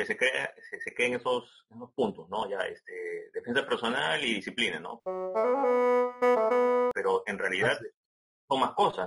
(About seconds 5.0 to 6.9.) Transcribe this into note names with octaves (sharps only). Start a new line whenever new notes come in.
F#3
A3
B3
C#4
B3
B3
A3
B3